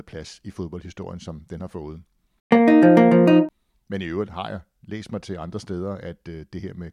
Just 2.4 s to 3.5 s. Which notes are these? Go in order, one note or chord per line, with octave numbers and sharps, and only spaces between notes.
A#3
D#4
F3
A#3
F3
D#4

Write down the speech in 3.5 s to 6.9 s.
Men i øvrigt har jeg læst mig til andre steder, at øh, det her med